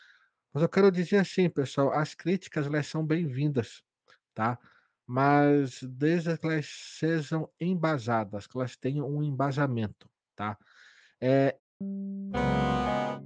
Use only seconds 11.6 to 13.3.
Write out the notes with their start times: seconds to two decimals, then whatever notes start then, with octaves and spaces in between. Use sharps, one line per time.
11.81 G3
12.34 C2 A#2 C#3 F#3 G#3 B3 C4
12.86 D#5 G#5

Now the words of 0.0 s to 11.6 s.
Mas eu quero dizer assim, pessoal, as críticas elas são bem-vindas, tá? Mas desde que elas sejam embasadas, que elas tenham um embasamento, tá? Eh,